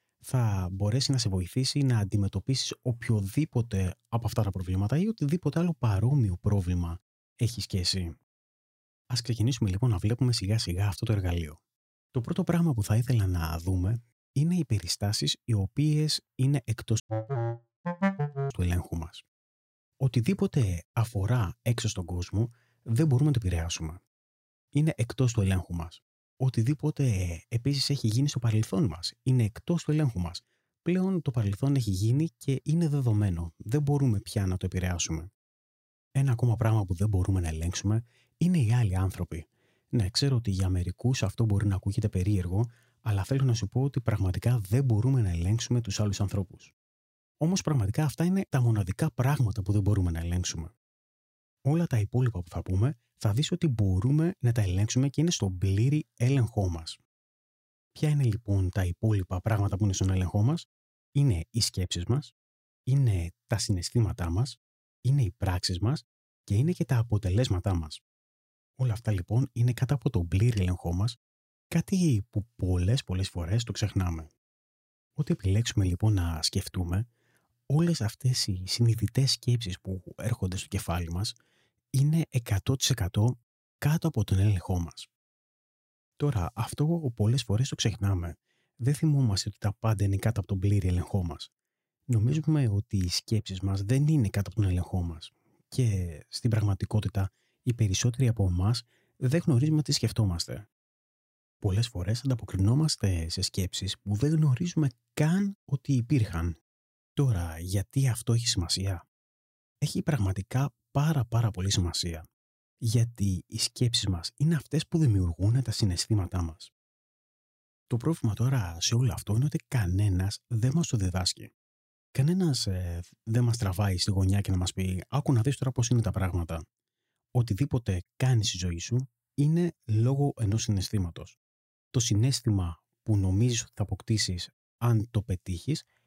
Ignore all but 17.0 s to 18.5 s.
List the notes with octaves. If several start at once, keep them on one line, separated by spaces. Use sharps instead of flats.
A2
C#3
A#2
F3
G3
D3
C#3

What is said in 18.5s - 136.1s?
του ελέγχου μας. Οτιδήποτε αφορά έξω στον κόσμο δεν μπορούμε να το επηρεάσουμε. Είναι εκτός του ελέγχου μας. Οτιδήποτε επίσης έχει γίνει στο παρελθόν μας είναι εκτός του ελέγχου μας πλέον το παρελθόν έχει γίνει και είναι δεδομένο. Δεν μπορούμε πια να το επηρεάσουμε. Ένα ακόμα πράγμα που δεν μπορούμε να ελέγξουμε είναι οι άλλοι άνθρωποι. Ναι, ξέρω ότι για μερικούς αυτό μπορεί να ακούγεται περίεργο, αλλά θέλω να σου πω ότι πραγματικά δεν μπορούμε να ελέγξουμε τους άλλους ανθρώπους. Όμως πραγματικά αυτά είναι τα μοναδικά πράγματα που δεν μπορούμε να ελέγξουμε. Όλα τα υπόλοιπα που θα πούμε θα δεις ότι μπορούμε να τα ελέγξουμε και είναι στον πλήρη έλεγχό μας. Ποια είναι λοιπόν τα υπόλοιπα πράγματα που είναι στον έλεγχό μας, είναι οι σκέψεις μας, είναι τα συναισθήματά μας, είναι οι πράξεις μας και είναι και τα αποτελέσματά μας. Όλα αυτά λοιπόν είναι κάτω από τον πλήρη έλεγχό μας, κάτι που πολλές πολλές φορές το ξεχνάμε. Ό,τι επιλέξουμε λοιπόν να σκεφτούμε, όλες αυτές οι συνειδητές σκέψεις που έρχονται στο κεφάλι μας είναι 100% κάτω από τον έλεγχό μας. Τώρα, αυτό πολλές φορές το ξεχνάμε. Δεν θυμόμαστε ότι τα πάντα είναι κάτω από τον πλήρη έλεγχό μας. Νομίζουμε ότι οι σκέψεις μας δεν είναι κάτω από τον έλεγχό μας. Και στην πραγματικότητα, οι περισσότεροι από εμάς δεν γνωρίζουμε τι σκεφτόμαστε. Πολλές φορές ανταποκρινόμαστε σε σκέψεις που δεν γνωρίζουμε καν ότι υπήρχαν. Τώρα, γιατί αυτό έχει σημασία; Έχει πραγματικά πάρα πάρα πολύ σημασία γιατί οι σκέψεις μας είναι αυτές που δημιουργούν τα συναισθήματά μας. Το πρόβλημα τώρα σε όλο αυτό είναι ότι κανένας δεν μας το διδάσκει. Κανένας ε, δεν μας τραβάει στη γωνιά και να μας πει «Άκου να δεις τώρα πώς είναι τα πράγματα». Οτιδήποτε κάνεις στη ζωή σου είναι λόγω ενός συναισθήματος. Το συνέστημα που νομίζεις ότι θα αποκτήσεις αν το πετύχεις